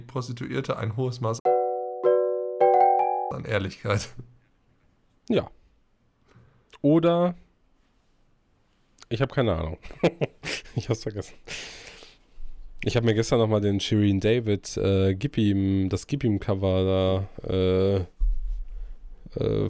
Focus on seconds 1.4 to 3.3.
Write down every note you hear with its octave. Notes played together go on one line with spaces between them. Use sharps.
F#4 B4 D5 F#5
F#4 B4 D5
F#4 B4 D5 G5
F#5
G5
G#5